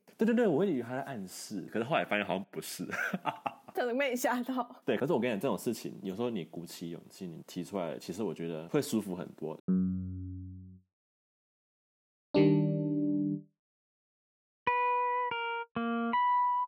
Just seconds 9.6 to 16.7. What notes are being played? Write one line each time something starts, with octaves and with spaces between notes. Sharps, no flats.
F#2
D#3 G3 D4
B4
A#4
A#3
B5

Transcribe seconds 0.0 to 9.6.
对对对，我以为她在暗示，可是后来发现好像不是。可能没吓到。对，可是我跟你讲，这种事情有时候你鼓起勇气，你提出来，其实我觉得会舒服很多。